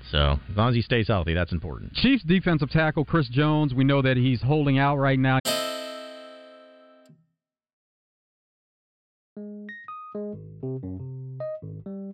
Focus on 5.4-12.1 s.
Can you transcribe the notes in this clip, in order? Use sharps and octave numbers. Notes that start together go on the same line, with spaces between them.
C4 E4 A4 D#5
G#3
A#6
D#6
G#3
G#1
C3
F#2
C3
D#5
G#1
G3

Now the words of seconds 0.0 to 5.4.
So as long as he stays healthy, that's important. Chiefs defensive tackle Chris Jones, we know that he's holding out right now.